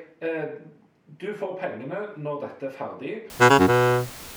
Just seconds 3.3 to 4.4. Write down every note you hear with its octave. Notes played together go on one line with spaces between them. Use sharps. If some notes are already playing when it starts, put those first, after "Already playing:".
B2
C#3
F#2
B2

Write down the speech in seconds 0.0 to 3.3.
eh, Du får pengene når dette er ferdig,